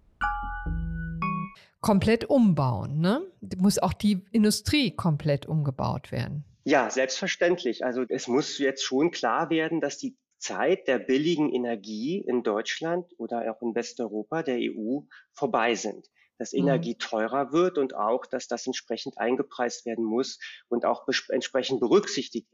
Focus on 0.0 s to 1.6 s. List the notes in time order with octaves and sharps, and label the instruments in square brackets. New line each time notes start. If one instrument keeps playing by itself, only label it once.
[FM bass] E1 [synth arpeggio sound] G#5 D6 F6 [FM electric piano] F#6
[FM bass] E1
[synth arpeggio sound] G1 [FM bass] D2 [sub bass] E3
[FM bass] G3 [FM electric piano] C#6 [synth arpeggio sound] D#7